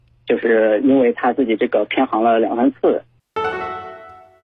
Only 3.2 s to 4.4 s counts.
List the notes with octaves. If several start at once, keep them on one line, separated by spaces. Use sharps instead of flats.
A4
F#5
F#4
E5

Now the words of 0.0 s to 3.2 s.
就是因为他自己这个偏航了两三次，